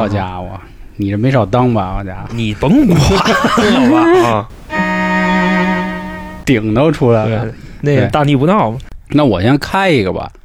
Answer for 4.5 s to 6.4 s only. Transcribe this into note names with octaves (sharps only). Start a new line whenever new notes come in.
F#3 D#4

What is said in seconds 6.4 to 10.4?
顶都出来了。，那大逆不道嘛。那我先开一个吧，